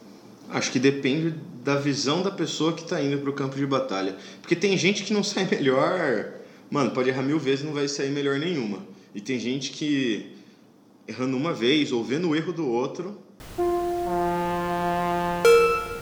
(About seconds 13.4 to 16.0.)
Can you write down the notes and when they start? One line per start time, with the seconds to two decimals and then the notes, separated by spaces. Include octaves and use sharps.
13.58 F4
14.07 F3
15.45 A#4 E6